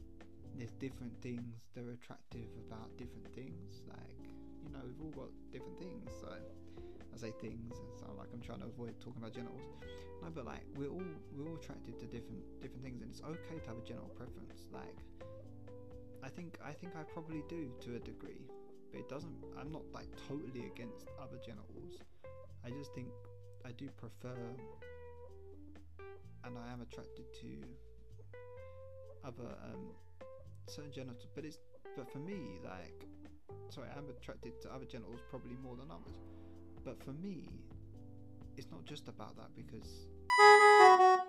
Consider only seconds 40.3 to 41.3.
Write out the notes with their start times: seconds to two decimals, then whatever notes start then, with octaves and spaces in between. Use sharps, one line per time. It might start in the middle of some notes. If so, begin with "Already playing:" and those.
Already playing: B5
40.39 G#4
40.59 G#4
40.79 F#4
40.99 F#4